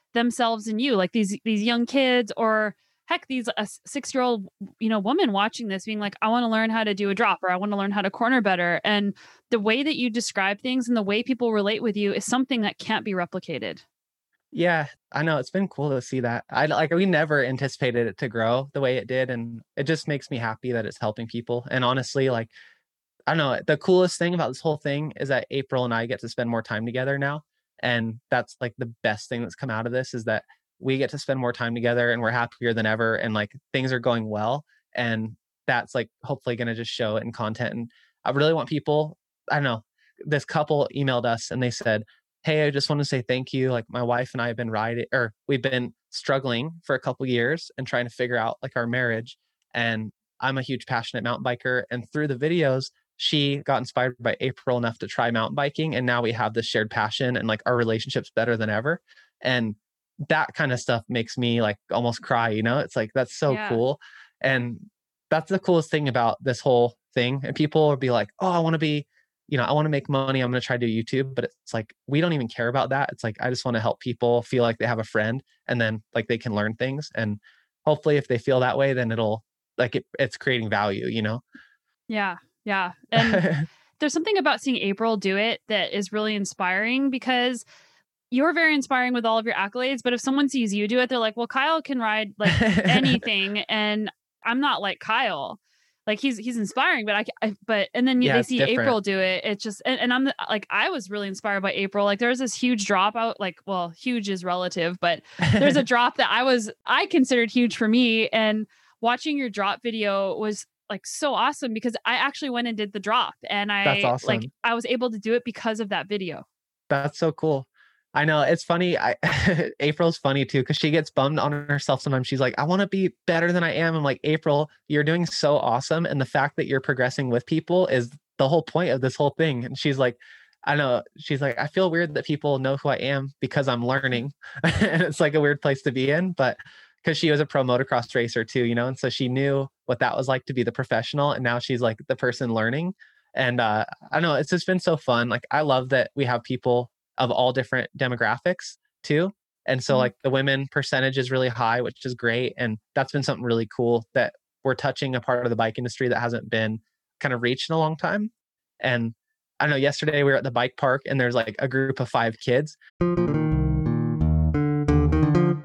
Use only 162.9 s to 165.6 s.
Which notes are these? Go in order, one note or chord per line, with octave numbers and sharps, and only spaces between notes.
F3
A#2 F3
D3
D#3
C2
A#2
D#2
D3
D#2 D3
D#3
D3
F3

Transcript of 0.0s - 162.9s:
themselves in you like these these young kids or heck these a 6-year-old you know woman watching this being like I want to learn how to do a drop or I want to learn how to corner better and the way that you describe things and the way people relate with you is something that can't be replicated. Yeah, I know it's been cool to see that. I like we never anticipated it to grow the way it did and it just makes me happy that it's helping people. And honestly, like I don't know, the coolest thing about this whole thing is that April and I get to spend more time together now. And that's like the best thing that's come out of this is that we get to spend more time together and we're happier than ever and like things are going well and that's like hopefully going to just show it in content and I really want people I don't know this couple emailed us and they said hey, I just want to say thank you. Like my wife and I have been riding, or we've been struggling for a couple years and trying to figure out like our marriage. And I'm a huge passionate mountain biker. And through the videos, she got inspired by April enough to try mountain biking. And now we have this shared passion and like our relationship's better than ever. And that kind of stuff makes me like almost cry, you know? It's like, that's so yeah. cool. And that's the coolest thing about this whole thing. And people will be like, oh, I want to be you know, I want to make money. I'm going to try to do YouTube, but it's like we don't even care about that. It's like I just want to help people feel like they have a friend and then like they can learn things and hopefully if they feel that way then it'll like it, it's creating value, you know. Yeah. Yeah. And there's something about seeing April do it that is really inspiring because you're very inspiring with all of your accolades, but if someone sees you do it, they're like, "Well, Kyle can ride like anything and I'm not like Kyle." like he's he's inspiring but I, I but and then yeah, they see different. april do it it's just and, and i'm the, like i was really inspired by april like there's this huge drop out like well huge is relative but there's a drop that i was i considered huge for me and watching your drop video was like so awesome because i actually went and did the drop and i awesome. like i was able to do it because of that video that's so cool I know it's funny. I April's funny too because she gets bummed on herself sometimes. She's like, "I want to be better than I am." I'm like, "April, you're doing so awesome, and the fact that you're progressing with people is the whole point of this whole thing." And she's like, "I know." She's like, "I feel weird that people know who I am because I'm learning," and it's like a weird place to be in, but because she was a pro motocross racer too, you know, and so she knew what that was like to be the professional, and now she's like the person learning. And uh, I know, it's just been so fun. Like I love that we have people of all different demographics too. And so mm-hmm. like the women percentage is really high, which is great. And that's been something really cool that we're touching a part of the bike industry that hasn't been kind of reached in a long time. And I know yesterday we were at the bike park and there's like a group of five kids.